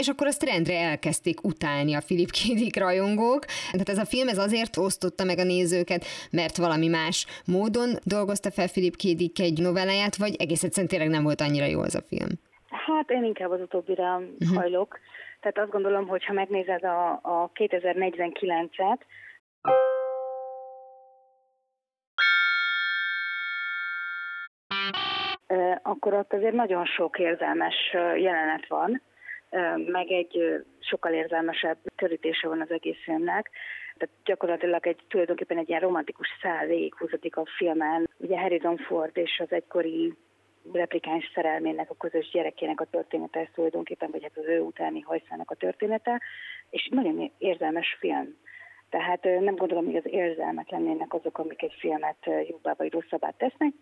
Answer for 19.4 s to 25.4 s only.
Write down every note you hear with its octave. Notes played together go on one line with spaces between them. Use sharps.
C5 G5 D#6 E6
F6 G6 A6 C#7
G3
F#4 G4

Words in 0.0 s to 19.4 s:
és akkor azt rendre elkezdték utálni a Philip Kédik rajongók. Tehát ez a film ez azért osztotta meg a nézőket, mert valami más módon dolgozta fel Philip Kédik egy novelláját, vagy egész egyszerűen tényleg nem volt annyira jó az a film? Hát én inkább az utóbbira uh-huh. hajlok. Tehát azt gondolom, hogy ha megnézed a, a 2049-et,